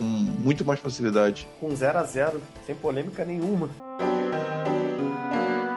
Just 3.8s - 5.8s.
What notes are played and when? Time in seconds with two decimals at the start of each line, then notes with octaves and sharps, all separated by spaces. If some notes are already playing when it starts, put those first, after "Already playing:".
Already playing: C4
3.99 F#3 B3 D4 G4
4.32 D#3
4.65 F#3 B3 D4 G4
4.98 C#3 B3
5.31 F#3 A#3 D4